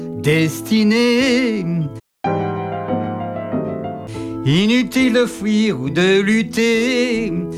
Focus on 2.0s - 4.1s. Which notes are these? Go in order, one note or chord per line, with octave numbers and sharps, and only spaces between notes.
G#2 E3 G3 G5
F#5
F#5
F5
G#2 F3 A#3 F#5
F#5
F5
E5
G2 D#3 F#3 A3 C4 D#5
E5
F5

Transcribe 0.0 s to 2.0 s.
destinés,